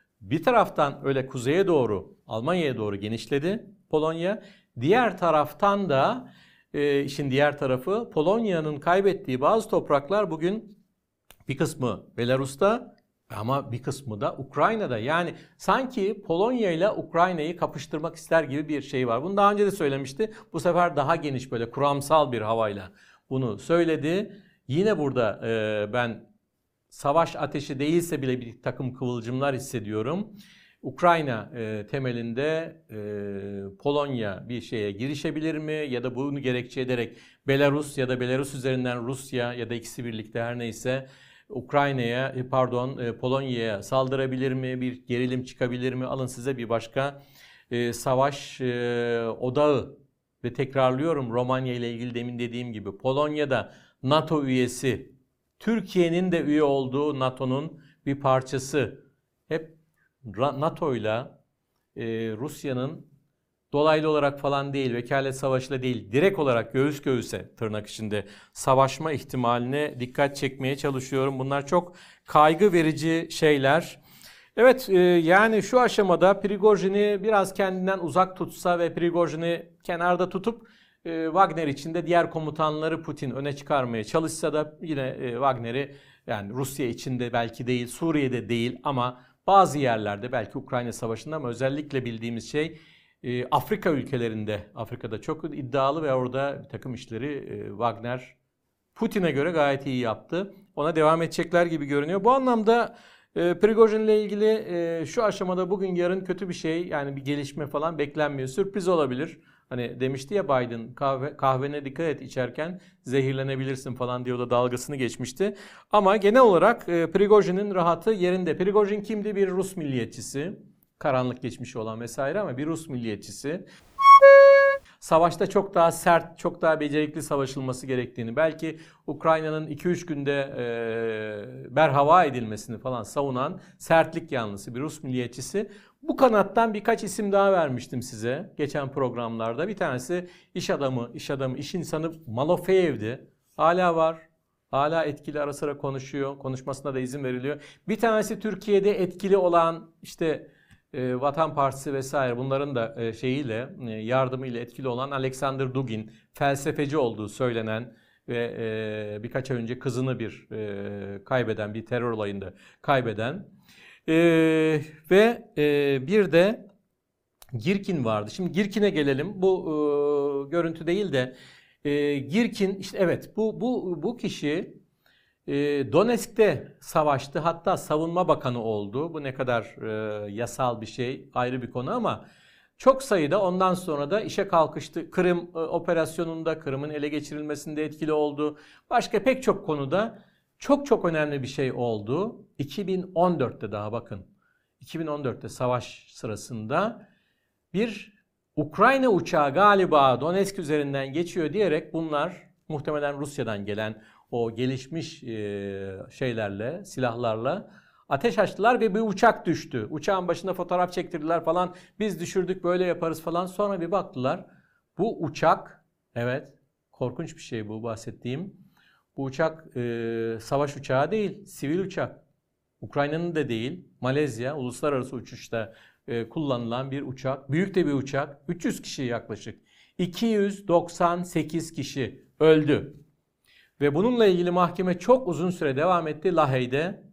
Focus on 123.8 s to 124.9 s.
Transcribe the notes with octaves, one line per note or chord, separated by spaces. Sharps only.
C#6
C#5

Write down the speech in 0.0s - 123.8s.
Bir taraftan öyle kuzeye doğru Almanya'ya doğru genişledi Polonya. Diğer taraftan da e, işin diğer tarafı Polonya'nın kaybettiği bazı topraklar bugün bir kısmı Belarus'ta ama bir kısmı da Ukrayna'da. Yani sanki Polonya ile Ukrayna'yı kapıştırmak ister gibi bir şey var. Bunu daha önce de söylemişti. Bu sefer daha geniş böyle kuramsal bir havayla bunu söyledi. Yine burada e, ben savaş ateşi değilse bile bir takım kıvılcımlar hissediyorum. Ukrayna e, temelinde e, Polonya bir şeye girişebilir mi ya da bunu gerekçe ederek Belarus ya da Belarus üzerinden Rusya ya da ikisi birlikte her neyse Ukrayna'ya e, pardon e, Polonya'ya saldırabilir mi? Bir gerilim çıkabilir mi? Alın size bir başka e, savaş odağı ve tekrarlıyorum Romanya ile ilgili demin dediğim gibi Polonya'da NATO üyesi, Türkiye'nin de üye olduğu NATO'nun bir parçası. Hep NATO ile Rusya'nın dolaylı olarak falan değil, vekalet savaşıyla değil, direkt olarak göğüs göğüse tırnak içinde savaşma ihtimaline dikkat çekmeye çalışıyorum. Bunlar çok kaygı verici şeyler. Evet e, yani şu aşamada Prigojin'i biraz kendinden uzak tutsa ve Prigojin'i kenarda tutup e, Wagner içinde diğer komutanları Putin öne çıkarmaya çalışsa da yine e, Wagner'i yani Rusya içinde belki değil, Suriye'de değil ama bazı yerlerde belki Ukrayna Savaşı'nda ama özellikle bildiğimiz şey e, Afrika ülkelerinde, Afrika'da çok iddialı ve orada bir takım işleri e, Wagner Putin'e göre gayet iyi yaptı. Ona devam edecekler gibi görünüyor. Bu anlamda e, Prigojin ile ilgili e, şu aşamada bugün yarın kötü bir şey yani bir gelişme falan beklenmiyor. Sürpriz olabilir. Hani demişti ya Biden kahve, kahvene dikkat et içerken zehirlenebilirsin falan diye o da dalgasını geçmişti. Ama genel olarak e, Prigojin'in rahatı yerinde. Prigojin kimdi? Bir Rus milliyetçisi karanlık geçmişi olan vesaire ama bir Rus milliyetçisi.